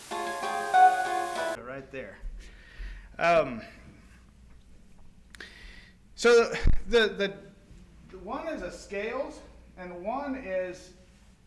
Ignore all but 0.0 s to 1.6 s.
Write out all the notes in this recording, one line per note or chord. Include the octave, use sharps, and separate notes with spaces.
F4 G#4 C#5 A5
G#5
F4 G#4 C#5 G5
F4 G#4 C#5 F#5
F4 G#4 C#5
E4 G#4 B4 D5 E5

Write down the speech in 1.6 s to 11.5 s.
it right there. Um, so the, the, one is a scales, and one is,